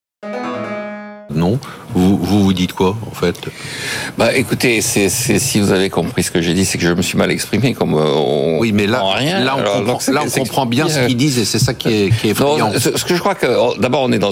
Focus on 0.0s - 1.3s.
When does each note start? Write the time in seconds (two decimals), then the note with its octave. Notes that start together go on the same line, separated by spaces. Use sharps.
0.23 G#3
0.33 B3
0.43 A2
0.54 G#3
0.64 G#3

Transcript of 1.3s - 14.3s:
de nom, vous, vous, dites quoi en fait? Bah écoutez, c'est, si vous avez compris ce que j'ai dit, c'est que je me suis mal exprimé. Comme euh, oui, mais là, rien. là on, comprend, là, on comprend bien ce qu'ils disent et c'est ça qui est, qui est effrayant. ce que je crois que oh, d'abord on est dans